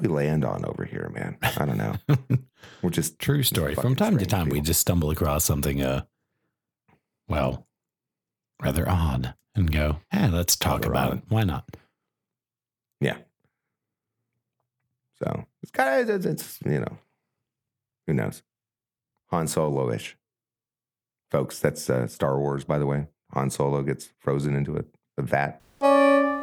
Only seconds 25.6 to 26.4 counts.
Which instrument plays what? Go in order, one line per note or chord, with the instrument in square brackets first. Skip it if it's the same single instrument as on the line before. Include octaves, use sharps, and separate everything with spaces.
[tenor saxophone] C#4 [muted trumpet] D5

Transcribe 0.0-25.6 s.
we land on over here, man. I don't know. We're just True story. From time to time, we just stumble across something, uh, well, rather odd and go, hey, let's talk Rather about odd. it. Why not? Yeah. So it's kind of it's, it's you know, who knows? Han Solo ish, folks. That's uh, Star Wars, by the way. Han Solo gets frozen into a, a vat